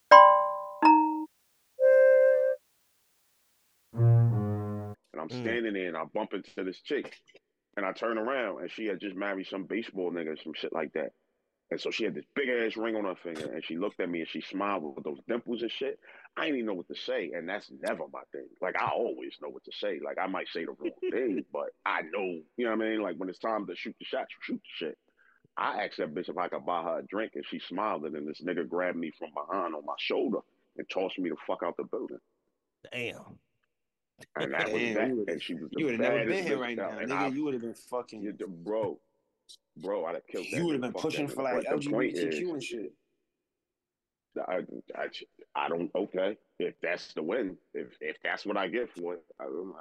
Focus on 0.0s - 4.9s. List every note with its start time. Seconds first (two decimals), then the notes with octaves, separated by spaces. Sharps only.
0.11 D5 G5 B5 C6
0.82 D#4 A#5
1.79 C5 D5
3.92 A#2
4.31 G#2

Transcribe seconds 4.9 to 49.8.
and I'm Mm. standing there, and I bump into this chick, and I turn around, and she had just married some baseball nigga, some shit like that. And so she had this big ass ring on her finger, and she looked at me and she smiled with those dimples and shit. I didn't even know what to say, and that's never my thing. Like I always know what to say. Like I might say the wrong thing, but I know, you know what I mean. Like when it's time to shoot the shot, you shoot the shit. I asked that bitch if I could buy her a drink, and she smiled, and then this nigga grabbed me from behind on my shoulder and tossed me the fuck out the building. damn. And that was Damn, that. and she was the you would have never been here right now. And nigga. I- you would have been fucking. you, bro, bro, I'd have killed. You would have been pushing for like But the point LGBTQ and shit. I, I, I don't. Okay, if that's the win, if if that's what I get for it, I, don't-